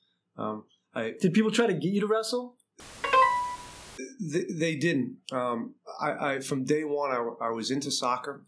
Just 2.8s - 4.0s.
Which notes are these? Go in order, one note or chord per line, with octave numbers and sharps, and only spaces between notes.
C#5
C5
B5